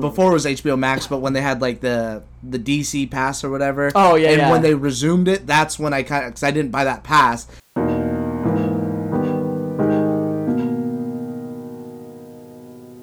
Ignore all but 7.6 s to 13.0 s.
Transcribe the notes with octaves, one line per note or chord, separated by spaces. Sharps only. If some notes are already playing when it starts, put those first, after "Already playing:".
E2 B2 A#3 D#4
G#2 E3 A#3
D#3 G3 B3 G4
G#2 D#3 G#3 D#4 G4
B2 A#3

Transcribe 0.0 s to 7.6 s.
before it was HBO Max, but when they had like the the DC pass or whatever. Oh, yeah, and yeah. when they resumed it, that's when I kind of because I didn't buy that pass,